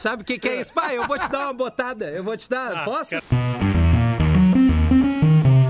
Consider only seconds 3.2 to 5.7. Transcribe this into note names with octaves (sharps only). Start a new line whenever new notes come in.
B2
G2
E2
A#2
D#2
F#3
C4
D#2
C4
C#4
D#3
C3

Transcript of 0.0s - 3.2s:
Sabe o que, que é isso? Pai, eu vou te dar uma botada. Eu vou te dar. Ah, Posso?